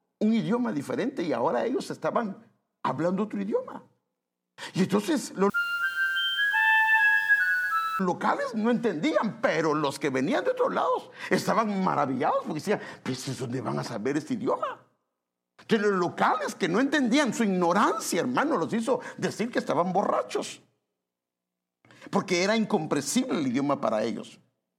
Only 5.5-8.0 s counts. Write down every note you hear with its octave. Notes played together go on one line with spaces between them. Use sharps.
F6
G6
G7
G#6
A5
G#6
F#6
E6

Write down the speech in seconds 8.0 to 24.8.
locales no entendían, pero los que venían de otros lados estaban maravillados porque decían, pues ¿dónde van a saber este idioma? Que los locales que no entendían su ignorancia, hermano, los hizo decir que estaban borrachos. Porque era incomprensible el idioma para ellos.